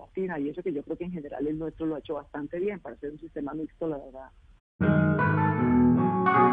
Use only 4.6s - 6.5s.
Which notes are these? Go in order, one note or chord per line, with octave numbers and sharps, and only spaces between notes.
F#2 D#3 G#3
G#2 D#3 A3 B4
A4
E2 B2 G#3
A2 F#3 C#4
F#4
B2 F#3 C#4 G#4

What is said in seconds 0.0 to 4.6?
Latina y eso que yo creo que en general el nuestro lo ha hecho bastante bien para ser un sistema mixto, la verdad,